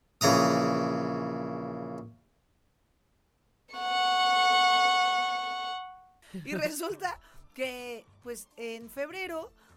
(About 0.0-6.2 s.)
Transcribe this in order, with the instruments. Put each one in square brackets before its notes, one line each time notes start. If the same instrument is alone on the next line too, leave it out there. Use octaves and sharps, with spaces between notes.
[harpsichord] A#1 C#3 E3 A#5 D#6
[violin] F#5 C#6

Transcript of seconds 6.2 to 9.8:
Y resulta que, pues, en febrero,